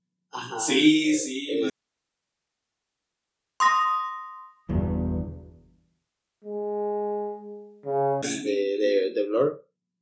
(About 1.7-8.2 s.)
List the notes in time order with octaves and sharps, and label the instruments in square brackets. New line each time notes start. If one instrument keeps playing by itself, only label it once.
[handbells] C6 D#6 A#6
[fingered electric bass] G1 E2 G2 B2
[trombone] G#3
C#3